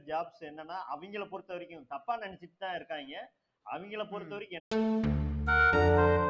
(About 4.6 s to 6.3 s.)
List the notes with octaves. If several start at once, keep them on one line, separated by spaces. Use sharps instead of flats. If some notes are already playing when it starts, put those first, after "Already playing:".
A3
D2
A#4 F#5
F2 D3 A#5
C5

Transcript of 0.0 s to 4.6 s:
ஜாப்ஸ் என்னன்னா அவங்கள பொறுத்த வரைக்கும் தப்பா நினைச்சிட்டு தான் இருக்காங்க. அவங்கள பொறுத்த. வரைக்கும்